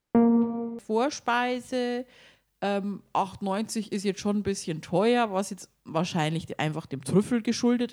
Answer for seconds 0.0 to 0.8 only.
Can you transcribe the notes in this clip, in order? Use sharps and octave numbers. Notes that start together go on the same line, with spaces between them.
A#3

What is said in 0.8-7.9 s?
Vorspeise. Ähm, 8,90 ist jetzt schon ein bisschen teuer, was jetzt wahrscheinlich einfach dem Trüffel geschuldet